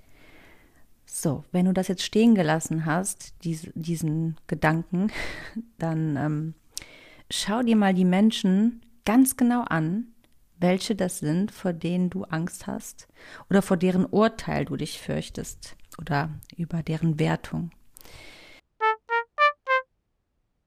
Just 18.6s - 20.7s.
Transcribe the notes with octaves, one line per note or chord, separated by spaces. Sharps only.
A4
A#4
D5
C5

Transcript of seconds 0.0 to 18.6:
So, wenn du das jetzt stehen gelassen hast, diese, diesen Gedanken, dann ähm, schau dir mal die Menschen ganz genau an, welche das sind, vor denen du Angst hast oder vor deren Urteil du dich fürchtest oder über deren Wertung.